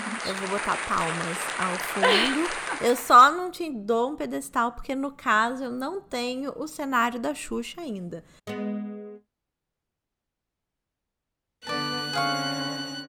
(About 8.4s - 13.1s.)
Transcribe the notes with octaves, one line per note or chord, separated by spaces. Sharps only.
G#3 B3
D3 B3 B4 D5 A5 F#6
D3 C4 C#4 G#4 F5 C#6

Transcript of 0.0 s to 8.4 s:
Eu vou botar palmas ao fundo. Eu só não te dou um pedestal porque, no caso, eu não tenho o cenário da Xuxa ainda